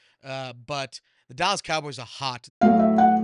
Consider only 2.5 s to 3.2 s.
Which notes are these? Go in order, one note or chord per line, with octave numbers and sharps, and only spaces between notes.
A2 F#3 A3 F5
E5
F#5